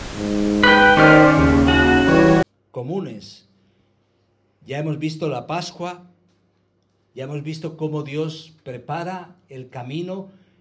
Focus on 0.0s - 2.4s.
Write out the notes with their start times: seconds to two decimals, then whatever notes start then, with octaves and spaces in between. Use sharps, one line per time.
0.15 G#2
0.63 B4 G5
0.97 D#3 C#4 G4 C5 D5 F6
1.37 D#2 C#3
1.68 F#4
2.07 E3 G3 C#5